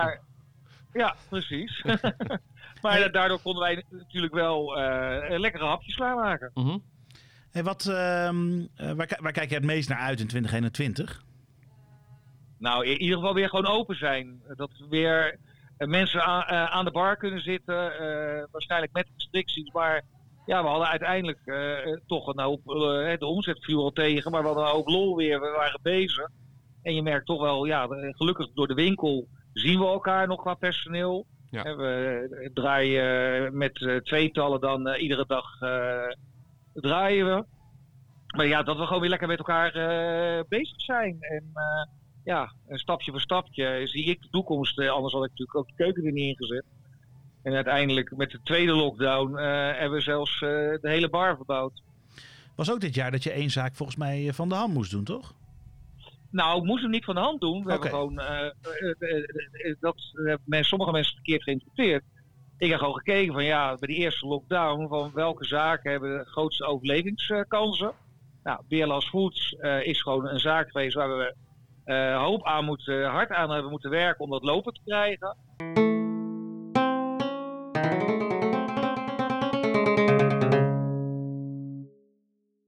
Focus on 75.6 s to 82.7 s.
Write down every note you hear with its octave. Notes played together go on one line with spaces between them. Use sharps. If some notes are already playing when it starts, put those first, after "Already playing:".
Already playing: E3
A3
C4
C#4
D#3
E3
F#3
G#3
A3
G#3
F#3
A3
C4
C4
C#4
C4
C4
C#4
C4
C4
C#4
C#4
A3
G#3
G#3
G#3
C#3
C#3
C#3
C3
C#3